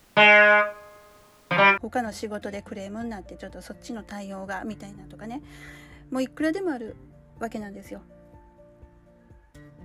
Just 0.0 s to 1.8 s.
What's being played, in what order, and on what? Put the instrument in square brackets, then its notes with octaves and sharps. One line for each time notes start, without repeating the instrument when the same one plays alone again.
[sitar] G#3
F3
G3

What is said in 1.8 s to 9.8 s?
他の仕事でクレームになってちょっとそっちの対応がみたいなとかね。もういくらでもあるわけなんですよ。